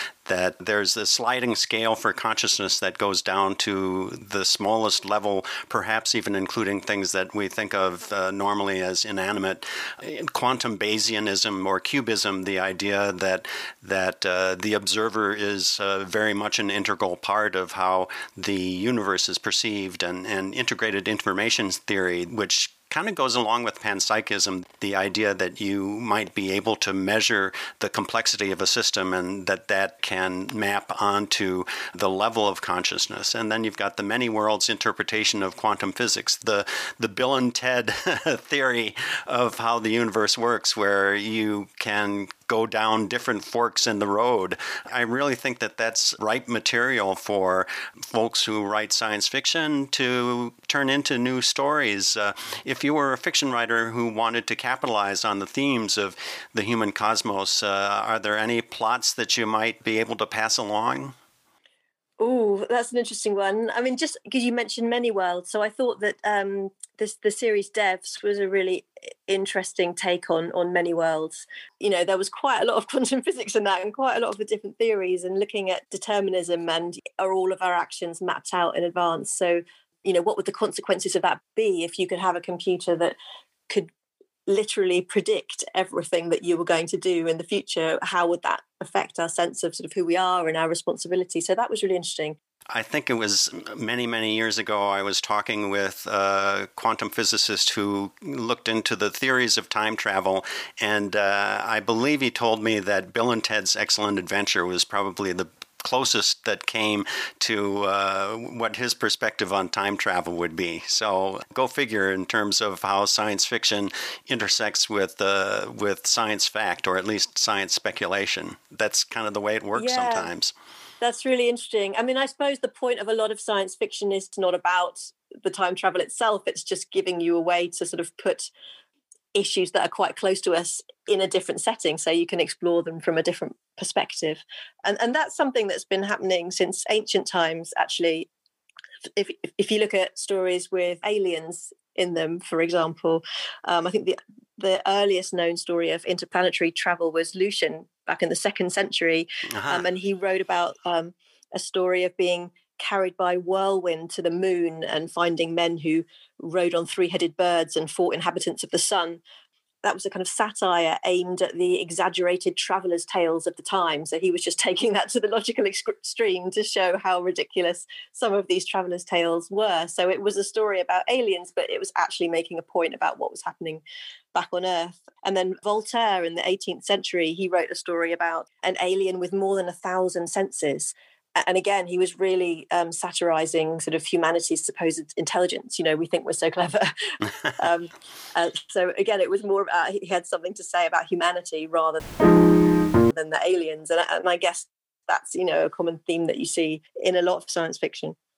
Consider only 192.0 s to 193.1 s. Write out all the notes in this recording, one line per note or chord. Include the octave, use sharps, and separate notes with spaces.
F3 G#3 D#4
A#2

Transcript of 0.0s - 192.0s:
that there's a sliding scale for consciousness that goes down to the smallest level, perhaps even including things that we think of uh, normally as inanimate. Quantum Bayesianism or QBism, the idea that that uh, the observer is uh, very much an integral part of how the universe is perceived, and, and integrated information theory, which kind of goes along with panpsychism the idea that you might be able to measure the complexity of a system and that that can map onto the level of consciousness. And then you've got the many worlds interpretation of quantum physics the the bill and ted theory of how the universe works where you can go down different forks in the road. I really think that that's ripe material for folks who write science fiction to turn into new stories. Uh, if you were a fiction writer who wanted to capitalize on the themes of the human cosmos, uh, are there any plots that you might be able to pass along? Oh, that's an interesting one. I mean, just because you mentioned many worlds, so I thought that um, this the series Devs was a really interesting take on on many worlds. You know, there was quite a lot of quantum physics in that, and quite a lot of the different theories, and looking at determinism and are all of our actions mapped out in advance. So, you know, what would the consequences of that be if you could have a computer that could literally predict everything that you were going to do in the future, how would that affect our sense of sort of who we are and our responsibility? So that was really interesting. I think it was many, many years ago. I was talking with a quantum physicist who looked into the theories of time travel, and uh, I believe he told me that Bill and Ted's Excellent Adventure was probably the closest that came to uh, what his perspective on time travel would be. So go figure in terms of how science fiction intersects with uh, with science fact, or at least science speculation. That's kind of the way it works yeah. sometimes. That's really interesting. I mean, I suppose the point of a lot of science fiction is not about the time travel itself. It's just giving you a way to sort of put issues that are quite close to us in a different setting so you can explore them from a different perspective and and that's something that's been happening since ancient times actually if if you look at stories with aliens in them for example um, i think the the earliest known story of interplanetary travel was lucian back in the second century uh-huh. um, and he wrote about um, a story of being carried by whirlwind to the moon and finding men who rode on three headed birds and fought inhabitants of the sun. That was a kind of satire aimed at the exaggerated travelers' tales of the time. So he was just taking that to the logical extreme to show how ridiculous some of these travelers' tales were. So it was a story about aliens, but it was actually making a point about what was happening back on Earth. And then Voltaire in the 18th century, he wrote a story about an alien with more than a thousand senses and again, he was really um, satirizing sort of humanity's supposed intelligence. You know, we think we're so clever. um, uh, so again, it was more about he had something to say about humanity rather